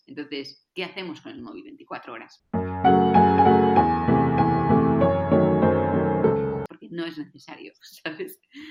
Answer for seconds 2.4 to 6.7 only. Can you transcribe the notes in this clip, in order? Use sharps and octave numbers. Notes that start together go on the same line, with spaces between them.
F#2
C#3 F#3 A3 F#5
F#2 G#5
G#5
C#3 F#3 A3 F#5
E2 G#5
C3 E3 A3
E2 G#5
C3 E3 A3
F#2 C#5
D#3 F#3 A3 C#5
F#2 C5
D#3 F#3 A3
C#2 A4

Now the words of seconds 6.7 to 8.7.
Porque no es necesario, ¿sabes?